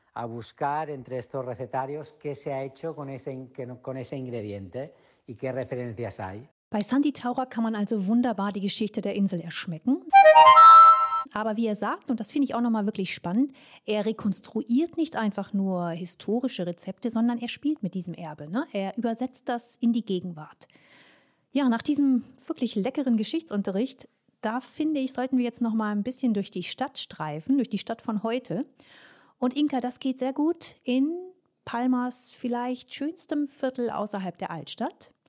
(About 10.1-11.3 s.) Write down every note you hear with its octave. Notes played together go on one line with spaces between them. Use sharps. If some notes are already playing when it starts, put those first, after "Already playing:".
G5
D#5
A#5
C6
E6